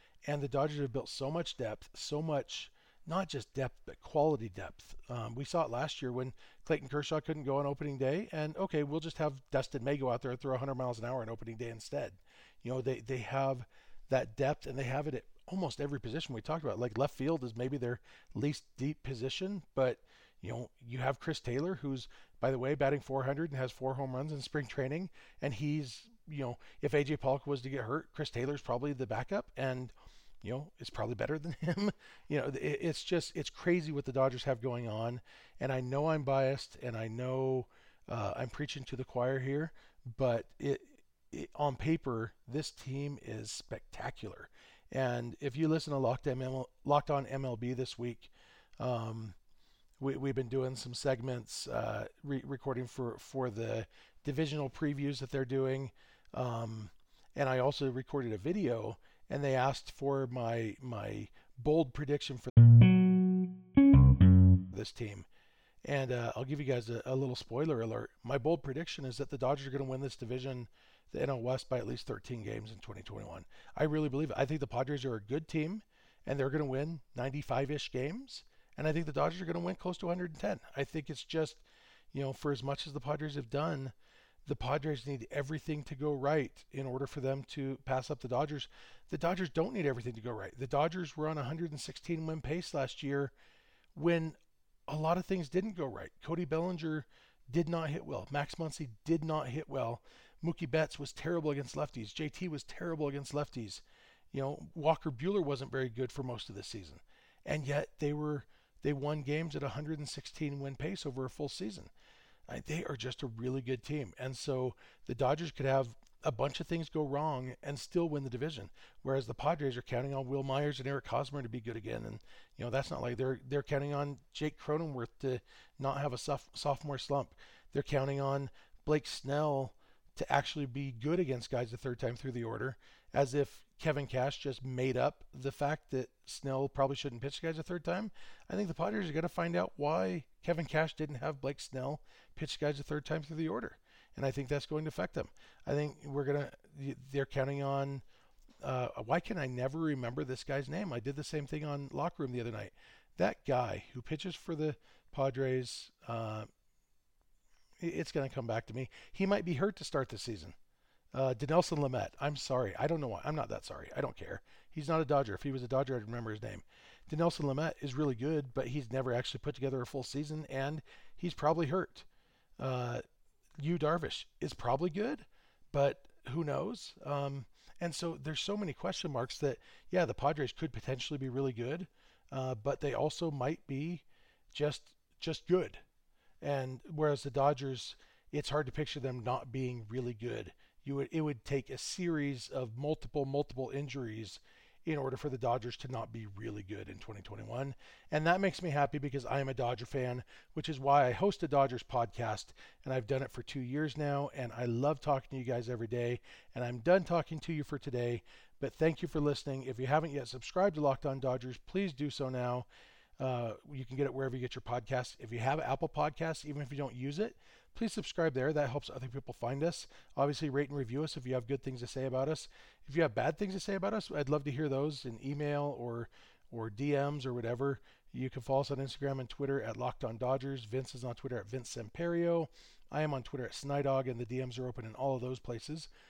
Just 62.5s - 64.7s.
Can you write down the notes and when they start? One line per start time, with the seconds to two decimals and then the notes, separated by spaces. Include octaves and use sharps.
62.57 A#2
62.81 F#3
63.77 C#4
63.93 C2
64.20 F#2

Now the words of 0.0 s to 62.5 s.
and the Dodgers have built so much depth, so much not just depth but quality depth. Um, we saw it last year when Clayton Kershaw couldn't go on opening day, and okay, we'll just have Dustin May go out there throw 100 miles an hour on opening day instead. You know, they they have that depth and they have it at almost every position we talked about. Like left field is maybe their least deep position, but You know, you have Chris Taylor, who's, by the way, batting 400 and has four home runs in spring training. And he's, you know, if AJ Pollock was to get hurt, Chris Taylor's probably the backup. And, you know, is probably better than him. you know, it, it's just, it's crazy what the Dodgers have going on. And I know I'm biased and I know uh, I'm preaching to the choir here, but it, it, on paper, this team is spectacular. And if you listen to Locked, ML, Locked On MLB this week, um, we, we've been doing some segments, uh, re- recording for, for the divisional previews that they're doing. Um, and I also recorded a video, and they asked for my my bold prediction for